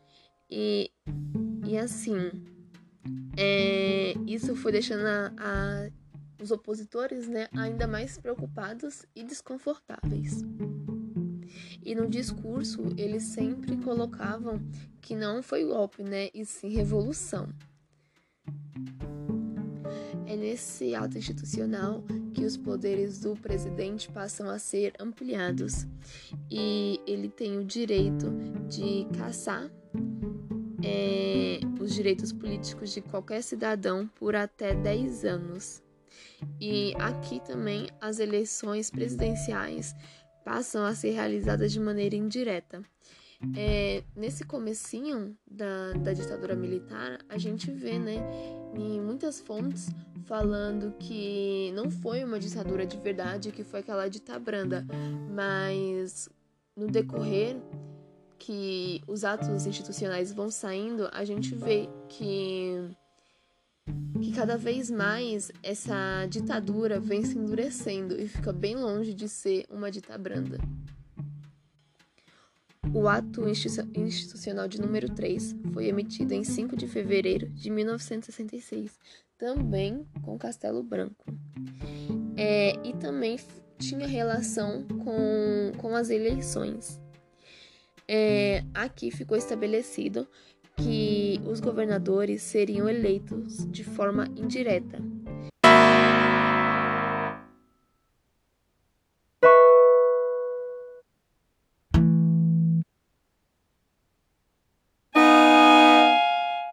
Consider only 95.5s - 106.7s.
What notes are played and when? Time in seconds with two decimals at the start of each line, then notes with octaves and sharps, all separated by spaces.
95.64 G#1 A#3 F#4 E5 B5
99.43 B4 E5 C#6
101.94 E3 A3
105.15 B3 D#4 F5 G#5